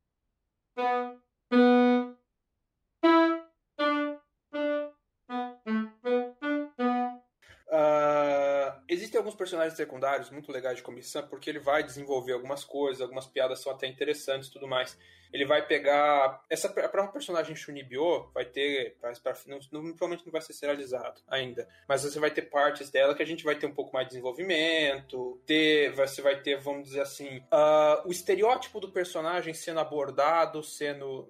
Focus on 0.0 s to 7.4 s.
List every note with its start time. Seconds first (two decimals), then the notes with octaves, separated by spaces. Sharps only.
0.78 B3
1.53 B3
3.04 E4
3.80 D4
4.54 D4
5.30 B3
5.67 A3
6.05 B3
6.43 D4
6.79 B3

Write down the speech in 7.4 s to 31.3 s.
Ah, existem alguns personagens secundários muito legais de comissão porque ele vai desenvolver algumas coisas, algumas piadas são até interessantes tudo mais. Ele vai pegar. Essa a própria personagem Shunibyo vai ter. Pra, não, não- provavelmente não vai ser serializado ainda. Mas você vai ter partes dela que a gente vai ter um pouco mais de desenvolvimento. Ter, você vai ter, vamos dizer assim, ah, o estereótipo do personagem sendo abordado, sendo